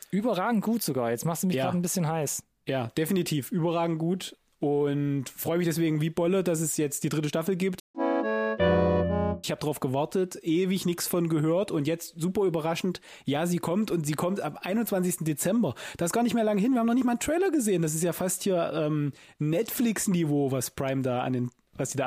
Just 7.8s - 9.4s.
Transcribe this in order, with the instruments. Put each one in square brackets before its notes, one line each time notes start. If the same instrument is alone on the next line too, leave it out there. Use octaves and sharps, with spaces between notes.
[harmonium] B3 C#4 E4
A3 C#5
[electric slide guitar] F2 D5 [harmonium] G#2 F#4 B4
[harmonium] G#3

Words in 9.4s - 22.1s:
Ich habe darauf gewartet, ewig nichts von gehört und jetzt super überraschend, ja, sie kommt und sie kommt am 21. Dezember. Das ist gar nicht mehr lange hin, wir haben noch nicht mal einen Trailer gesehen. Das ist ja fast hier ähm, Netflix-Niveau, was Prime da an den, was die da